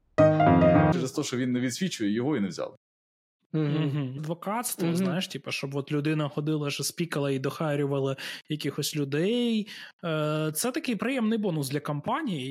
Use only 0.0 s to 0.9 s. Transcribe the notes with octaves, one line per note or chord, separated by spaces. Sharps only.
D#3 D#5
F5
F2
D#5
D#3